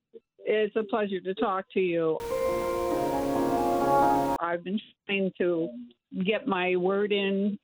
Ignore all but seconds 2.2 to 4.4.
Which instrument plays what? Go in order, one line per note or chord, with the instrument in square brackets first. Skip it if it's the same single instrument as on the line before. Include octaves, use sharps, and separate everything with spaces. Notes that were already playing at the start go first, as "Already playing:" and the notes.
Already playing: [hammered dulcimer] A#4
C5
F3 A#3
A#4
C#3 D#4
C#4
F3 A#3 C4
C#4
C#3 C#4
D#4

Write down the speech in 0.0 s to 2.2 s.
it's a pleasure to talk to you.